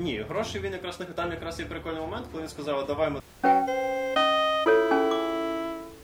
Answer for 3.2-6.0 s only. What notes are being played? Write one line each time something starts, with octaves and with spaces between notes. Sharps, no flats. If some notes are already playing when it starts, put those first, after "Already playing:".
F#3 C#4 B4 G5
C5
C#4 D#5
E4 F4 A4 C#5
C#4 G#4 G#5
D6